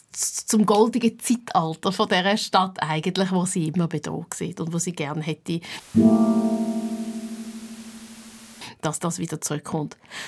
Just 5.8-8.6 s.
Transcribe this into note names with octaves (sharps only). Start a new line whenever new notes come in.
F#3 A3 A#3 E4 G4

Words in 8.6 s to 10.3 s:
dass das wieder zurückkommt.